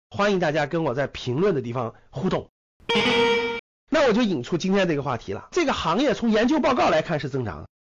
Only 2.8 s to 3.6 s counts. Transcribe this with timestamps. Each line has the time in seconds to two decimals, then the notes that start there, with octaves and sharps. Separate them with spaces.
2.90 A#4
2.95 G#3
3.00 A#4
3.05 B3
3.10 A#4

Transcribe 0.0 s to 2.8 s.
欢迎大家跟我在评论的地方互动。